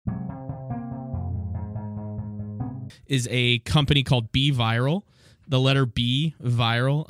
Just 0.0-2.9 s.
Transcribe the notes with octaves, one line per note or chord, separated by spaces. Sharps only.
C3 F#3 G#3
C3
C3
C3 A#3 C4
C3
F2
G#2
G#2
G#2
G#2
G#2
G#2
C3 B3 C#4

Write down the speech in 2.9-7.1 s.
is a company called B Viral, the letter B Viral.